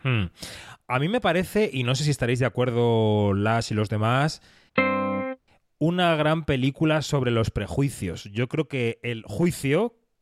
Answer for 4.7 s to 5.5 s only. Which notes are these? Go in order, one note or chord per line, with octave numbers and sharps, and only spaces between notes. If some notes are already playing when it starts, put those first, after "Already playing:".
G2 C4 C5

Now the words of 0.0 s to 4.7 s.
Hmm. A mí me parece, y no sé si estaréis de acuerdo las y los demás,